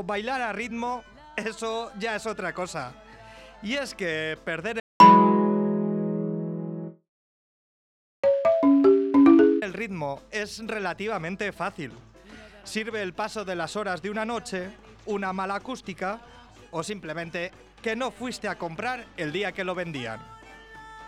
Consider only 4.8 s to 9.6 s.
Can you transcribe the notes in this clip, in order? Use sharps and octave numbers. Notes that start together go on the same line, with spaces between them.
E3 F#3 G#3 B5
C#5
E5
C#4
G4
C#4
E4
G#4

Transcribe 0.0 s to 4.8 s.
bailar a ritmo, eso ya es otra cosa. Y es que perder